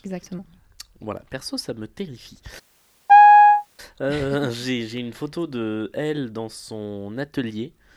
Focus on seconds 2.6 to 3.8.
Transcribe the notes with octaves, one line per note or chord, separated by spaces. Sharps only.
G#5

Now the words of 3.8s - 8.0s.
Euh, J'ai j'ai une photo de elle dans son atelier.